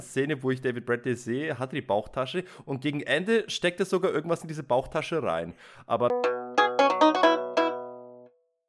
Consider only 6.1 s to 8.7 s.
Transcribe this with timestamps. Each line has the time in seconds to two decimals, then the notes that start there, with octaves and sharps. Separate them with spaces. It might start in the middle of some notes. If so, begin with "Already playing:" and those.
Already playing: B3
6.24 B2
6.58 B2 G#4
6.79 C#4
6.90 F#3
7.01 D#4
7.15 F#4
7.23 B2 E4
7.57 B2 E4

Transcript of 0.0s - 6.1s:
Szene, wo ich David Bradley sehe, hat er die Bauchtasche. Und gegen Ende steckt er sogar irgendwas in diese Bauchtasche rein. Aber